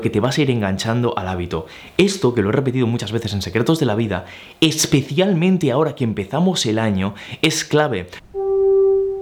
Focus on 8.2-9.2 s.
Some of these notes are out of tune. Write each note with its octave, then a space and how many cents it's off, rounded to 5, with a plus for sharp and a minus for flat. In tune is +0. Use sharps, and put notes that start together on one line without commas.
G4 -15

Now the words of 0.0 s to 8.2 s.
que te vas a ir enganchando al hábito. Esto, que lo he repetido muchas veces en Secretos de la Vida, especialmente ahora que empezamos el año, es clave,